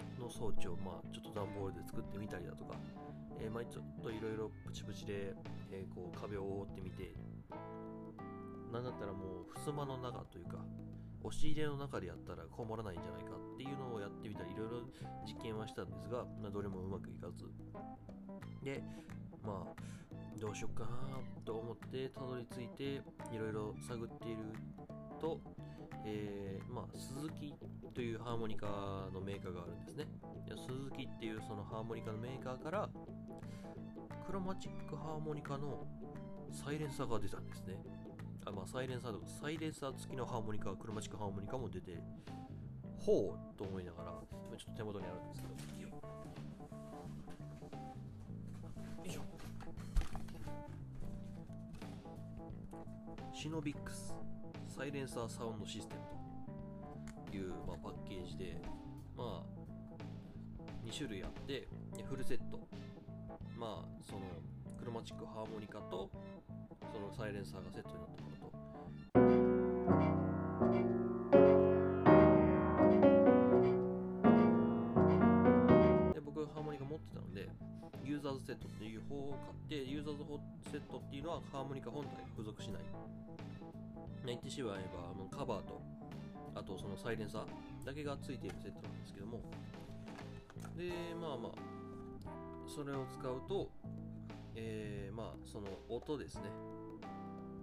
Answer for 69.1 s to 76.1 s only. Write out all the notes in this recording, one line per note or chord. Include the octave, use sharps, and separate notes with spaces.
C#2 B2 F#3 B3
F#1 F#2 D#3 F#3
A#1 A#2 F#3
F#1 F#2 C#3 F#3 C#4
E1 D#2 D#3 F#3 D#4
G#1 G#2 F#3 D#4
C#4
B3
B1 B2 F#3
A#1 G#2 E3 G#3 A#3
F#1 F#2 D#3 F#3
A#3
B3
E1 D#2 D#3 F#3 D#4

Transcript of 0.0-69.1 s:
の装置を、まあ、ちょっと段ボールで作ってみたりだとか、えーまあ、ちょっといろいろプチプチで、えーこう壁を覆ってみてなんだったらもう襖の中というか押し入れの中でやったらこもらないんじゃないかっていうのをやってみたりいろいろ実験はしたんですが、まあ、どれもうまくいかず。でまあどうしよっかなと思ってたどり着いていろいろ探っていると、えーまあ、鈴木というハーモニカのメーカーがあるんですね。鈴木っていうそのハーモニカのメーカーからクロマチックハーモニカのサイレンサーが出たんですね。あまあサイレンサーとかサイレンサー付きのハーモニカクロマチックハーモニカも出てほうと思いながら今ちょっと手元にあるんですけど。よいしょ。シノビックス。サイレンサーサウンドシステムと。ていう、まあ、パッケージで、まあ、2種類あって フルセット。まあそのクロマチックハーモニカとそのサイレンサーがセットになったものと。